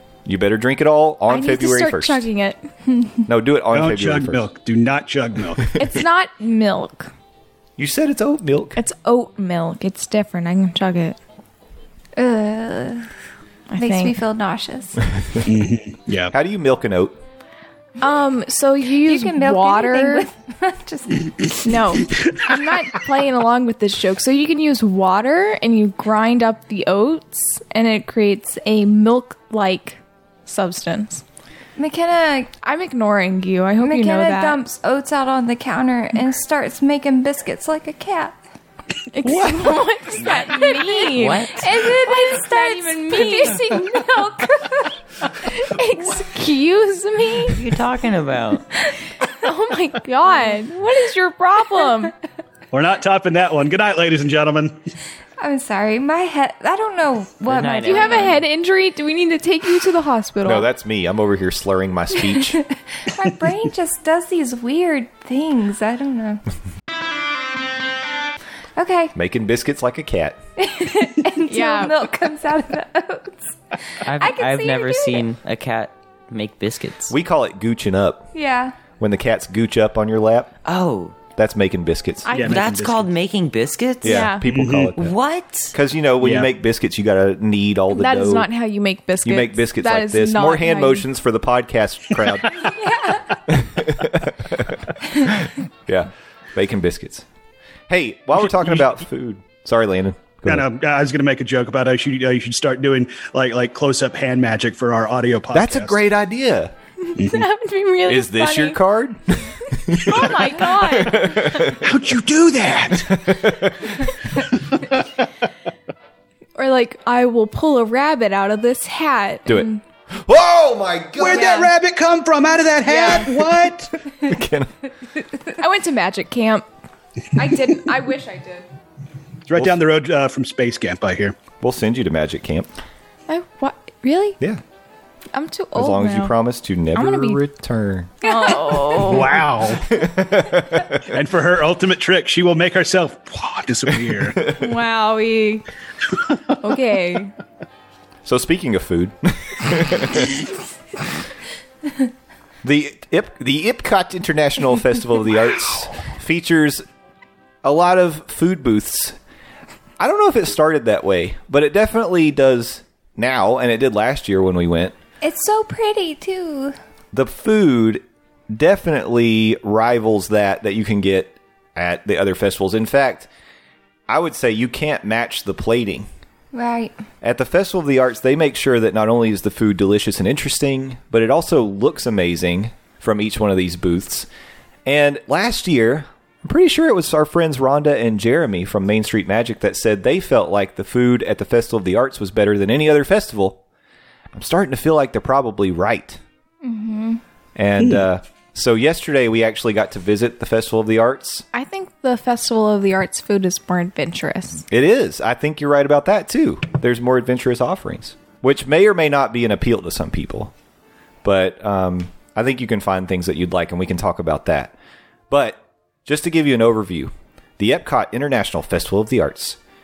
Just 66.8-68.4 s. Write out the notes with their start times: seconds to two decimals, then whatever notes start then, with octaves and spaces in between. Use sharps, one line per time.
66.89 E4
67.02 E4
67.11 D4
67.35 C4
67.57 C4
67.80 C4
68.03 D4